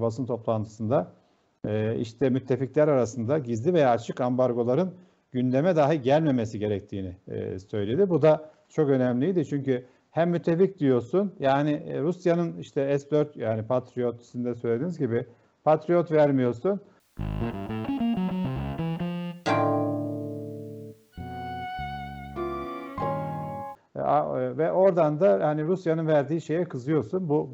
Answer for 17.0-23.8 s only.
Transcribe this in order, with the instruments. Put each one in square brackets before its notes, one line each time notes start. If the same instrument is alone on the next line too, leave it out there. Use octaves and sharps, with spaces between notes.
[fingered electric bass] G#1
A#2
G2
A2
C#4
A#3
F#3
F#3
C3
C#2
E3
F3
[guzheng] A2 D3 D#3 C#4 F4 G5
[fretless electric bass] F2 B2 [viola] F#5
[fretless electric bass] C#2
[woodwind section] E3 B3 D6 [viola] C#4 [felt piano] F4
[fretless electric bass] G2 A#2 [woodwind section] D#3 [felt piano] C#5 G#5 C6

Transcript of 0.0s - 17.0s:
basın toplantısında e, işte müttefikler arasında gizli veya açık ambargoların gündeme dahi gelmemesi gerektiğini söyledi. Bu da çok önemliydi çünkü hem müttefik diyorsun yani Rusya'nın işte S-4 yani Patriot sizin de söylediğiniz gibi Patriot vermiyorsun